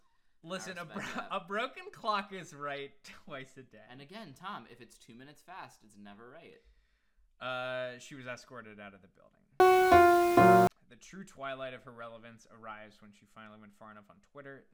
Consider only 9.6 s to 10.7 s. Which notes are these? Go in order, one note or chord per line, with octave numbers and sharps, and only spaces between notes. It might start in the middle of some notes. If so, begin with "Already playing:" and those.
Already playing: F#4
F4
A#2 F#3 F4